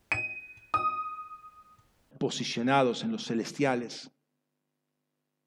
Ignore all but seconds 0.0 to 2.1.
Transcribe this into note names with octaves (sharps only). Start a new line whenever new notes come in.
D#7
D#6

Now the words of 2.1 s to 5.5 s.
posicionados en los celestiales